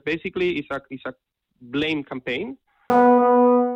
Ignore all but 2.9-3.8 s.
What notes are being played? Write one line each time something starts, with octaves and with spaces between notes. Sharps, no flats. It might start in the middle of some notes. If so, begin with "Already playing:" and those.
Already playing: B3
B3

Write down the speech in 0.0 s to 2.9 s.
basically is a is a blame campaign